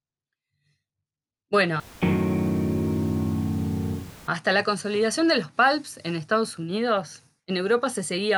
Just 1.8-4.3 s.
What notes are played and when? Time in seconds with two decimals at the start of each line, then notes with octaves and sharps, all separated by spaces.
2.03 F#2 A2 D#3 F#3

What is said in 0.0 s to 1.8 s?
Bueno,